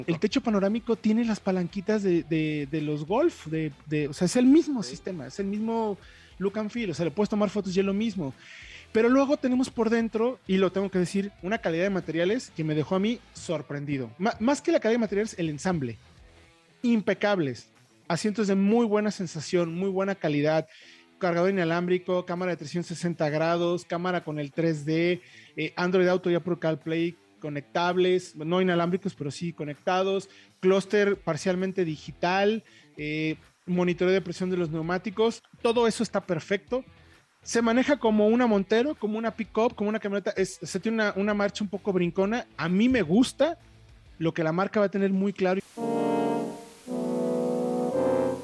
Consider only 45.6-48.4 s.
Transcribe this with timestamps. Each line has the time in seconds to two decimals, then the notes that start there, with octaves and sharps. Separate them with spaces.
45.77 D3 F#3 G#3 A#3 C#4 D4
46.88 E3 F#3 A3 B3
47.92 F#2 C3 B3 D4 B4 C5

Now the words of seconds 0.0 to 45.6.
el, techo panorámico tiene las palanquitas de, los Golf. De, o sea, es el mismo sistema, es el mismo look and feel. O sea, le puedes tomar fotos y es lo mismo. Pero luego tenemos por dentro, y lo tengo que decir, una calidad de materiales que me dejó a mí sorprendido. más que la calidad de materiales, el ensamble. Impecables. Asientos de muy buena sensación, muy buena calidad cargador inalámbrico, cámara de 360 grados, cámara con el 3D, eh, Android Auto y Apple CarPlay conectables, no inalámbricos, pero sí conectados, clúster parcialmente digital, eh, monitoreo de presión de los neumáticos, todo eso está perfecto. Se maneja como una Montero, como una pickup, como una camioneta, se tiene una, una marcha un poco brincona, a mí me gusta, lo que la marca va a tener muy claro